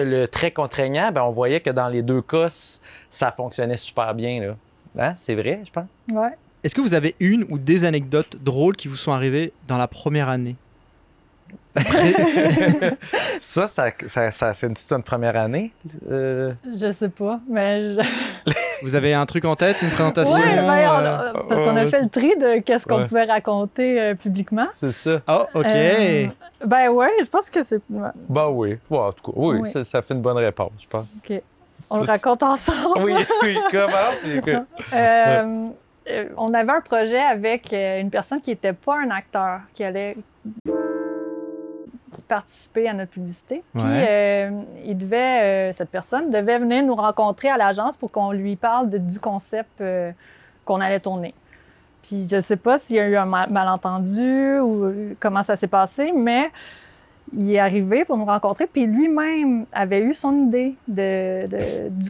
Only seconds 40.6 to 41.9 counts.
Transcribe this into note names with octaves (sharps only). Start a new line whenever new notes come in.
D#4 E4 A4 C5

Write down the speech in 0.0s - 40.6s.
le très contraignant, ben on voyait que dans les deux cas, ça fonctionnait super bien. Là. Hein? C'est vrai, je pense? Ouais. Est-ce que vous avez une ou des anecdotes drôles qui vous sont arrivées dans la première année? Ça, ça, ça, ça- c'est une, c'est une première année. Euh, Je sais pas, mais. Je... Vous avez un truc en tête, une présentation? Ouais, ben, on euh, a- parce qu'on a fait le tri de qu'est-ce qu'on Ouais. pouvait raconter euh, publiquement. c'est ça. Oh, ok. Euh, ben ouais, je pense que c'est. Bah oui. Ouais, en tout cas, oui, Oui. Ça, ça fait une bonne réponse, je pense. OK. On le raconte ensemble. Oui, oui, comment? Euh, on avait un projet avec une personne qui n'était pas un acteur, qui allait